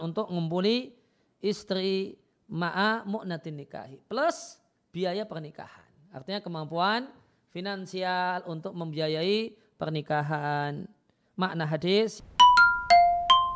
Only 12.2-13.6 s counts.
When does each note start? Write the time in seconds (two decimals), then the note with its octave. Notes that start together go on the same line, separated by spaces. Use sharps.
12.40 B5
12.57 F6
12.90 F5
13.30 C6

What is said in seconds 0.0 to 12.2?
untuk ngumpuli istri ma'a mu'natin nikahi plus biaya pernikahan. Artinya kemampuan finansial untuk membiayai pernikahan. Makna hadis